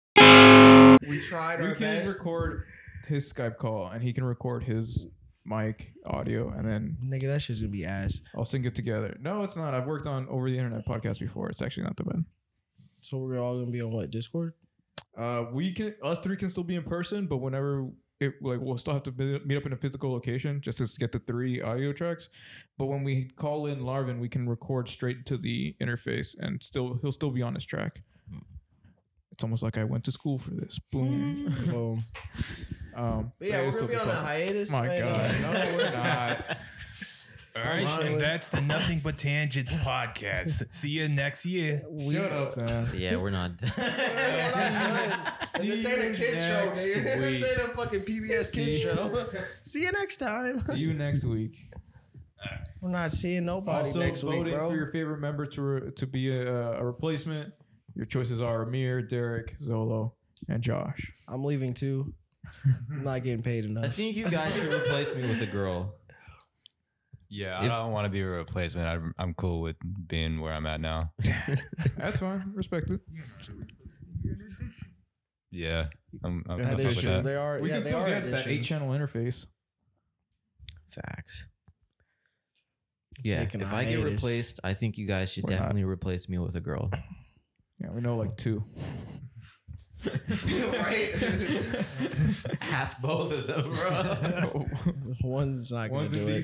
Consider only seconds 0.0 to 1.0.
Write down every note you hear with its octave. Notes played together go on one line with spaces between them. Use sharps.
C4 G#4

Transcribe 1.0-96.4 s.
We tried we our can best. record his Skype call, and he can record his mic audio, and then Nigga, that shit's gonna be ass. I'll sync it together. No, it's not. I've worked on over the internet podcast before. It's actually not that bad. So we're all gonna be on what Discord? Uh, we can us three can still be in person, but whenever it like we'll still have to meet up in a physical location just to get the three audio tracks. But when we call in Larvin, we can record straight to the interface, and still he'll still be on his track. It's almost like I went to school for this. Boom. Boom. um, But yeah, we're gonna be on a possible. hiatus. My man. God, no, we're not. All right, Finally. and that's the Nothing But Tangents podcast. See you next year. We- Shut up, man. yeah, we're not. We're not done. And this ain't a you kid show, next nigga. This ain't a fucking PBS kid show. See you next time. See you next week. We're not seeing nobody also, next week, voting bro. for your favorite member to re- to be a, a replacement. Your choices are Amir, Derek, Zolo, and Josh. I'm leaving too. I'm not getting paid enough. I enough. think you guys should replace me with a girl. Yeah, I If- don't want to be a replacement. I'm, I'm cool with being where I'm at now. That's fine. Respect it. Yeah, I'm, I'm That I'm that fuck is with true. They are. We yeah, can they still are get that eight channel interface. Facts. Yeah, taking if I get hiatus. replaced, I think you guys should We're not. definitely replace me with a girl. Yeah, we know like two. right? Ask both of them, bro. One's not gonna One's in do it.